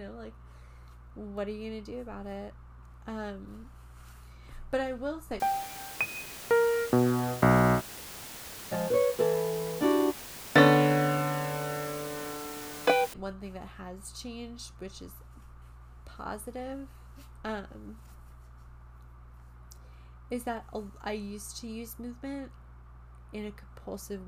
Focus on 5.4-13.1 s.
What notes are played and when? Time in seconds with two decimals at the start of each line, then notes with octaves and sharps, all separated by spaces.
5.42 G5
6.01 D#7
6.51 A#4
6.93 B2
7.42 B1
8.71 F3 G#3
8.90 B4 C#5
9.19 E3 A4 B4
9.81 D4 E4 F#4 G4
10.55 D3 B3 C#4 A6
12.87 B4 G5